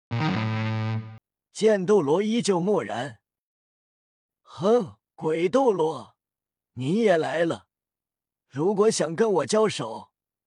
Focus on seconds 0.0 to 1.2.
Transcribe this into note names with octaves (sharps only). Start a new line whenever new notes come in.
A#2
D#3
F#2
A2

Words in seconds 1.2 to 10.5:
剑斗罗依旧漠然。哼，鬼斗罗，你也来了。如果想跟我交手，